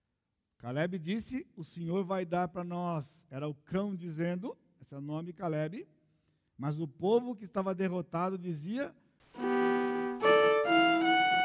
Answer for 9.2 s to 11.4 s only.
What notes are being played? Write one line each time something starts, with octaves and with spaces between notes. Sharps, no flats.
B3 G4
A4 D5
E4 F5
F#5